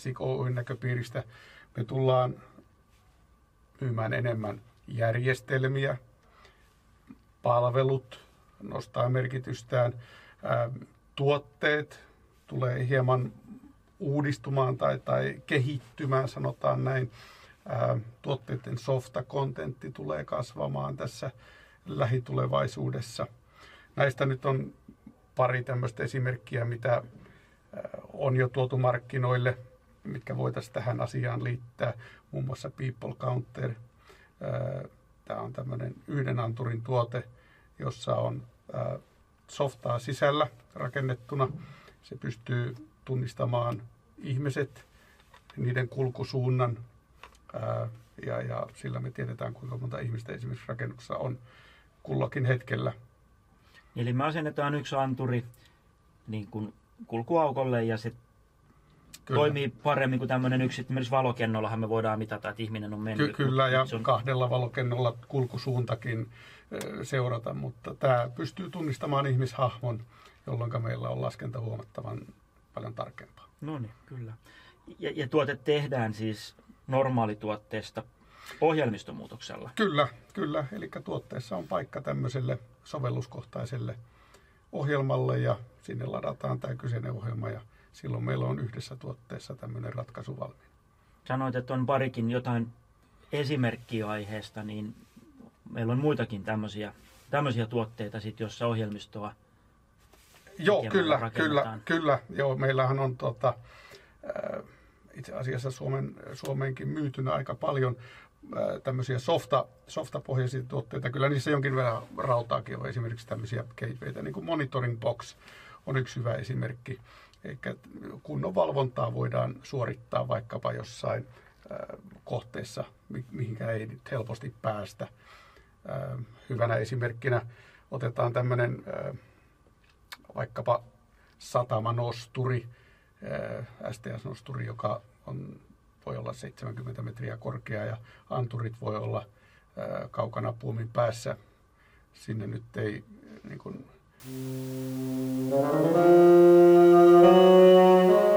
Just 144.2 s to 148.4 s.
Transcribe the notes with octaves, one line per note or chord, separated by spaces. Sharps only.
C3
C#3
D3
D#3
E3
F3
F#3
G#3